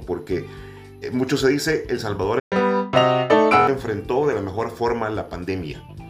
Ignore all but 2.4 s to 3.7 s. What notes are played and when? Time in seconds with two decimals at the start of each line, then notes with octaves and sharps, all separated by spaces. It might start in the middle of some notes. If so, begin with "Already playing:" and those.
2.52 G3 B3
2.93 C3 F#4 D#5 F7
3.30 A3 D#4 A4 D5
3.51 E1 G#4 F#5 E6 D7